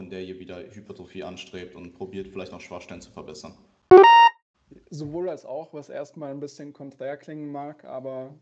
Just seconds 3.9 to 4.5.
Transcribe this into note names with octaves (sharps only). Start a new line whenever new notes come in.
F#4
G4
A#5